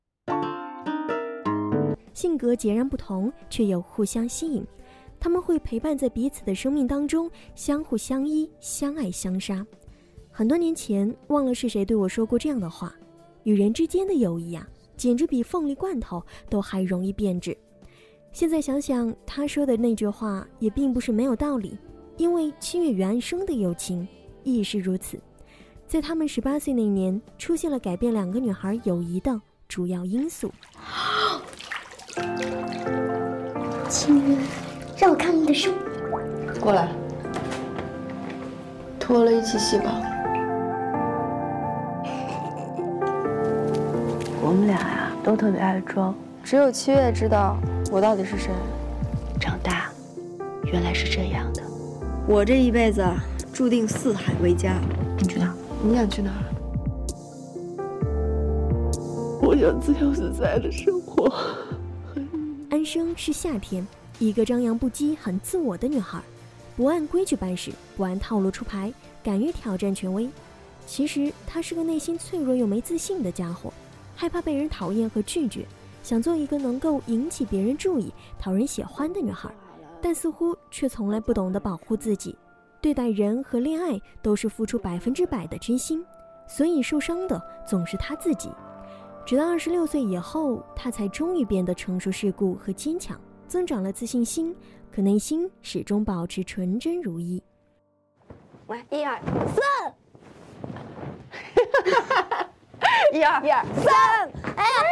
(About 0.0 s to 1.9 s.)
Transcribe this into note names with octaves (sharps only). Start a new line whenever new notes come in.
D3 F4 A5 C#6
C4
D4 D#4
A#4 D5 E5 F5
G#2 C6
D3 A3 B3